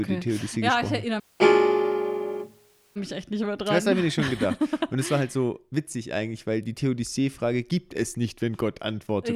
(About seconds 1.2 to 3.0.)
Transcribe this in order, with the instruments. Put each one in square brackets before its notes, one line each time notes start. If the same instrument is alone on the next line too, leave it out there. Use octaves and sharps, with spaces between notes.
[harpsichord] A#2 F#3 G#3 D4 F4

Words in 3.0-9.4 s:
mich echt nicht mehr dran. Das habe ich schon gedacht. Und es war halt so witzig eigentlich, weil die Theodicee-Frage gibt es nicht, wenn Gott antwortet.